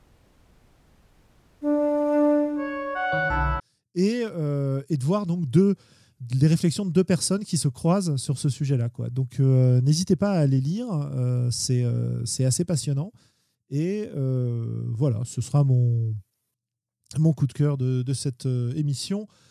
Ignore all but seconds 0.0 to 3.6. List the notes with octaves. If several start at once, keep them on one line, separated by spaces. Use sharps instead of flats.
D4
C#5
F#5
D#3 C#5
B1 D3 E4 A5